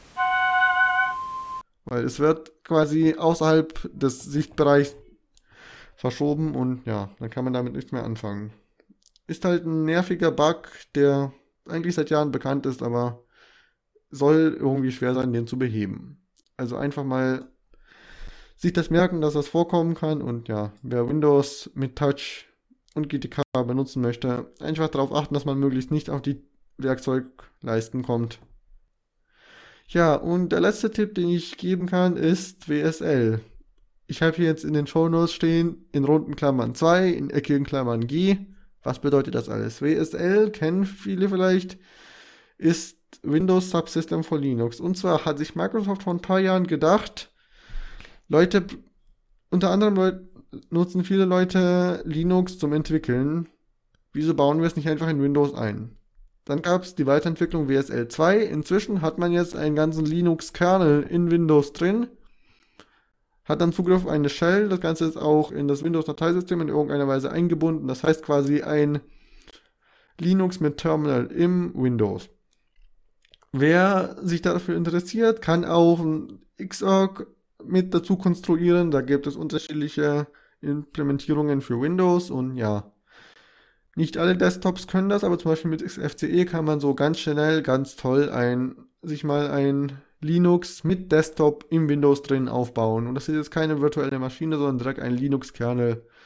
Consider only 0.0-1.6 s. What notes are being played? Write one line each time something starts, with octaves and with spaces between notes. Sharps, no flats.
F#5 C6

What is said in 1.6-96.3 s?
Weil es wird quasi außerhalb des Sichtbereichs verschoben und ja, dann kann man damit nicht mehr anfangen. Ist halt ein nerviger Bug, der eigentlich seit Jahren bekannt ist, aber soll irgendwie schwer sein, den zu beheben. Also einfach mal sich das merken, dass das vorkommen kann. Und ja, wer Windows mit Touch und GTK benutzen möchte, einfach darauf achten, dass man möglichst nicht auf die Werkzeugleisten kommt. Ja, und der letzte Tipp, den ich geben kann, ist WSL. Ich habe hier jetzt in den Show Notes stehen, in runden Klammern 2, in eckigen Klammern G. Was bedeutet das alles? WSL kennen viele vielleicht, ist Windows Subsystem for Linux. Und zwar hat sich Microsoft vor ein paar Jahren gedacht, Leute, unter anderem Leute, nutzen viele Leute Linux zum Entwickeln. Wieso bauen wir es nicht einfach in Windows ein? Dann gab es die Weiterentwicklung WSL 2. Inzwischen hat man jetzt einen ganzen Linux-Kernel in Windows drin. Hat dann Zugriff auf eine Shell. Das Ganze ist auch in das Windows-Dateisystem in irgendeiner Weise eingebunden. Das heißt quasi ein Linux mit Terminal im Windows. Wer sich dafür interessiert, kann auch ein Xorg mit dazu konstruieren. Da gibt es unterschiedliche Implementierungen für Windows und ja, nicht alle Desktops können das, aber zum Beispiel mit XFCE kann man so ganz schnell, ganz toll ein, sich mal ein Linux mit Desktop im Windows drin aufbauen. Und das ist jetzt keine virtuelle Maschine, sondern direkt ein Linux-Kernel,